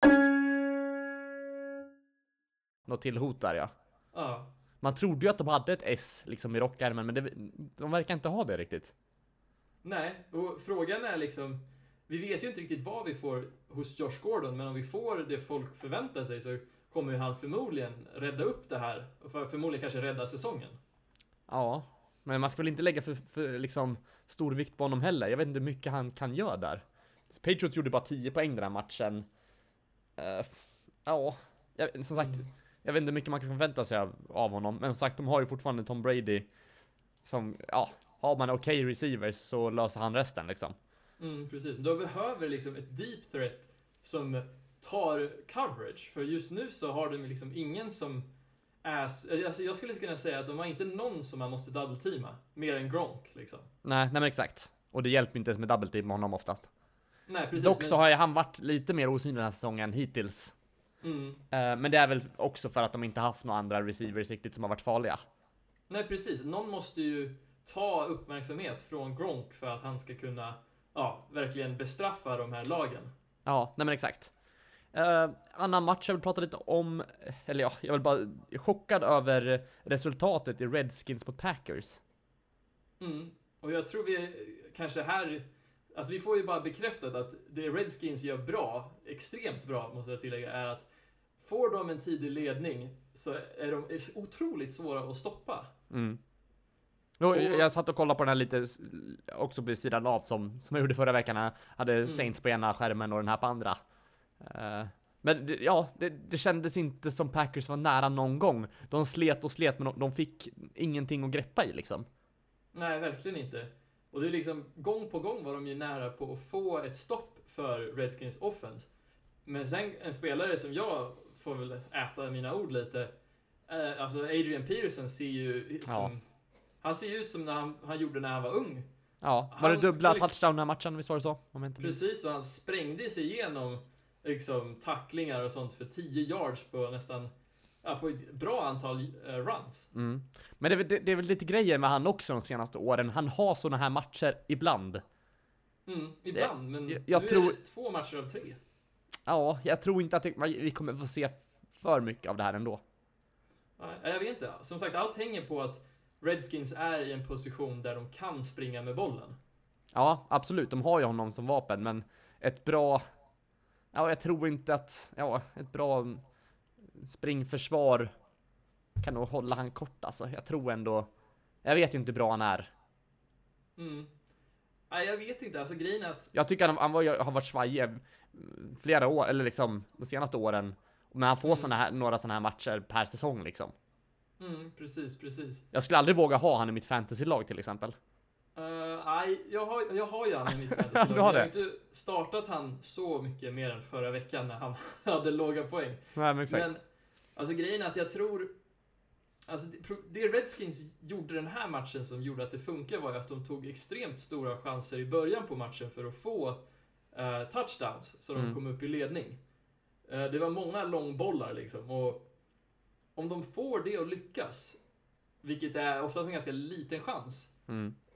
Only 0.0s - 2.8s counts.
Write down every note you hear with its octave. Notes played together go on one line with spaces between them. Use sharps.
C#4 C#5 G#6